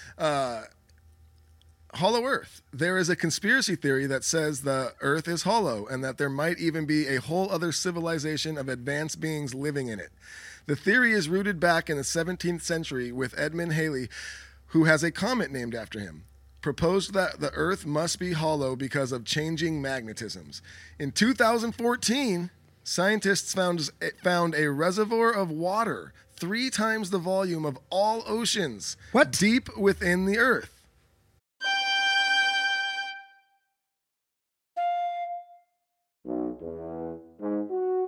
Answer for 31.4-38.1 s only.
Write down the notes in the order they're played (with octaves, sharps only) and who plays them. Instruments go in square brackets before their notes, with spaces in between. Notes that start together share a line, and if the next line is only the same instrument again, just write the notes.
[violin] G5 G6
[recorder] F5
[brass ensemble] B1
E2
G#2
F#4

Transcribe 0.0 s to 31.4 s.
Uh, Hollow Earth. There is a conspiracy theory that says the Earth is hollow and that there might even be a whole other civilization of advanced beings living in it. The theory is rooted back in the 17th century with Edmund Halley, who has a comet named after him. Proposed that the Earth must be hollow because of changing magnetisms. In 2014, scientists found, found a reservoir of water three times the volume of all oceans What? deep within the Earth.